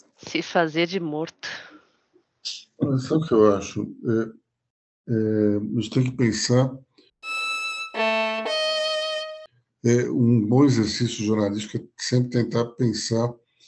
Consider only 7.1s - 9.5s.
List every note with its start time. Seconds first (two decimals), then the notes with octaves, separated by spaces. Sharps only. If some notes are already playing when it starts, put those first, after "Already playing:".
7.25 E6
7.95 A3
8.47 D#5